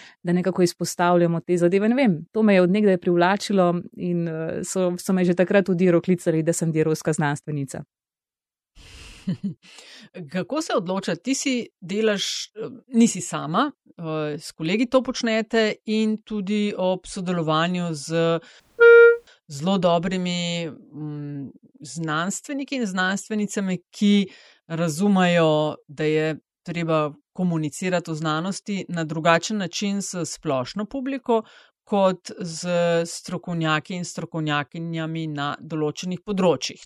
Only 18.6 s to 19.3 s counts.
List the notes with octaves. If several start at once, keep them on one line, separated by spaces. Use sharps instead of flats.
A#4